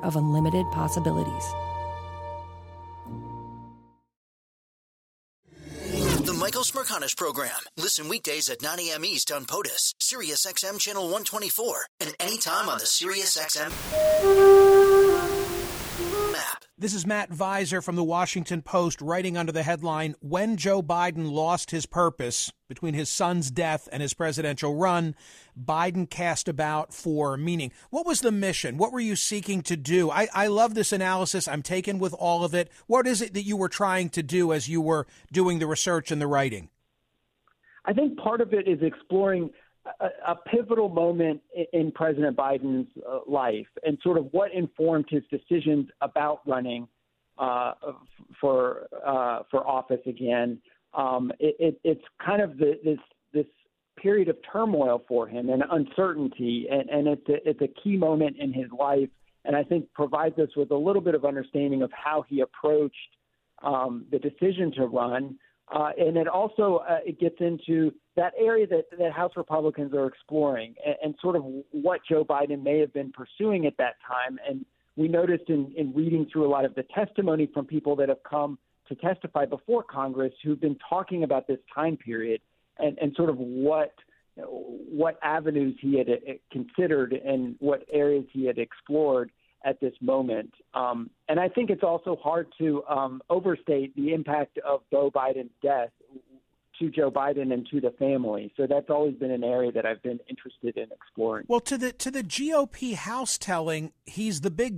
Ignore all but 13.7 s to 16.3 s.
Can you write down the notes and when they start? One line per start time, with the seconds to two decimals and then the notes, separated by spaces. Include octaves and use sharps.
13.92 D#5
14.21 G4
14.36 G4
15.09 F4
15.98 F4
16.12 G#4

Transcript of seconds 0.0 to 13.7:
of unlimited possibilities. Smerconish program. Listen weekdays at 9 a.m. East on POTUS, SiriusXM channel 124, and anytime on the SiriusXM